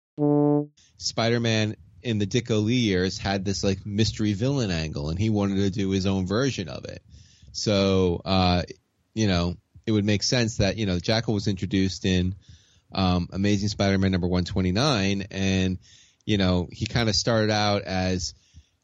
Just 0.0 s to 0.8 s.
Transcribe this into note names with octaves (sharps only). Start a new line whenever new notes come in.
D3